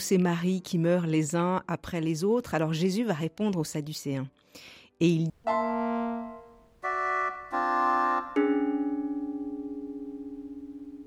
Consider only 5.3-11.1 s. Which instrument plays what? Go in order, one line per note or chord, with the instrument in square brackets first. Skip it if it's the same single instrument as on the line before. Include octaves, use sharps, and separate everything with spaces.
[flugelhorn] A#3 [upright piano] E5 A5 C6
[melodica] F#4 D5 E5
C4 D4 F4
[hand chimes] C#4 D4 G#4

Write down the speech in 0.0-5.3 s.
ces maris qui meurent les uns après les autres. Alors Jésus va répondre aux Sadducéens. Et il